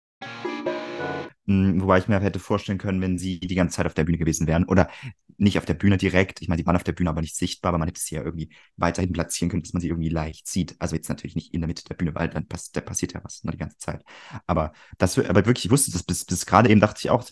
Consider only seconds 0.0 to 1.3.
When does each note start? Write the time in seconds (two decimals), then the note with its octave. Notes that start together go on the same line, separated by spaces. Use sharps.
0.22 A#2 C#4 G5
0.45 A#3 D4 D#4 F4 G#4 D5
0.66 E3 G#3 F4 C#5 D#5
0.99 F#2 D3 B4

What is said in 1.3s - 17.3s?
Hm, wobei ich mir hätte vorstellen können, wenn sie die ganze Zeit auf der Bühne gewesen wären. Oder nicht auf der Bühne direkt. Ich meine, die waren auf der Bühne, aber nicht sichtbar, aber man hätte sie ja irgendwie weiterhin platzieren können, dass man sie irgendwie leicht sieht. Also jetzt natürlich nicht in der Mitte der Bühne, weil dann pass da passiert ja was ne, die ganze Zeit. Aber das, aber wirklich, ich wusste das bis, bis gerade eben dachte ich auch, es